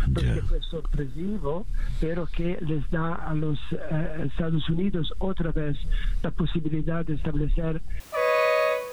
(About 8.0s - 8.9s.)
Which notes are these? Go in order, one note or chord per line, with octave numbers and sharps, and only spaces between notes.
B4 C#5 D#5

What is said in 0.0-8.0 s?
porque fue sorpresivo, pero que les da a los eh, Estados Unidos otra vez la posibilidad de establecer